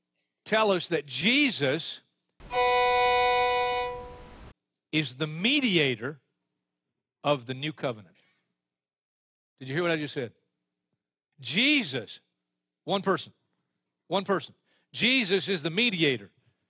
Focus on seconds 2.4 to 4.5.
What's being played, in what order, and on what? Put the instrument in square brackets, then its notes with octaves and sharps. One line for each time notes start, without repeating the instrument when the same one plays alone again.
[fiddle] B4 F#5